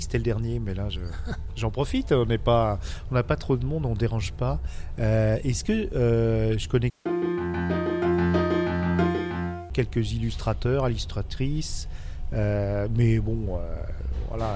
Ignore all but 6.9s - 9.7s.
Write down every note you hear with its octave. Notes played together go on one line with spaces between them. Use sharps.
F3 F4
F3
F2
F2
F3 D#4
F3
F2 F4
F2
F3 D#4
F3
F2
F2
F3 F4
F3
F2